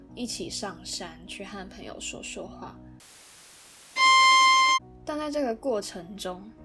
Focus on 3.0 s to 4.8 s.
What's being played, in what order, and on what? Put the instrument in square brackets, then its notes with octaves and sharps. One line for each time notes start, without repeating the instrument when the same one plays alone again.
[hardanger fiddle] C6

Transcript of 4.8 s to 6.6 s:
但在这个过程中，